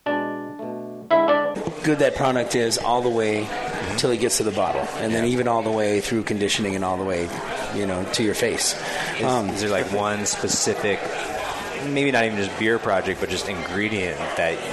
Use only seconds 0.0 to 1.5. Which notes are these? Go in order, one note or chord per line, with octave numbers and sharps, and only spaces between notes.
B2 G#3 D4 D5
B2 A3
D3 G#3 E4 E5
D4 D5